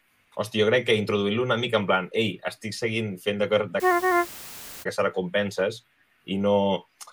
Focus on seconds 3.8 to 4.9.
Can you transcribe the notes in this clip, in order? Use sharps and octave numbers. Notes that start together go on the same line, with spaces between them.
F#4
F4
F#4
F4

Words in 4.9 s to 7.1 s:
caçar recompenses i no,